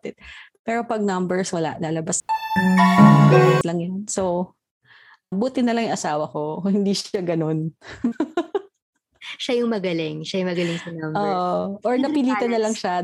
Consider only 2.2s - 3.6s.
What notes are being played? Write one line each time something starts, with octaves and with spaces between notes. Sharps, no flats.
A5
F#3 A6
F5 A5 B5 C#6 A#6 C#7
D3 E3 G#3 C#4
F#4 B4 C5 F#5 C#6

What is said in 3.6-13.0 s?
lang yun. So, buti na lang yung asawa ko. Hindi siya ganun. Siya yung magaling. Siya yung magaling sa number. Oo. or Hindi napilitan na lang siya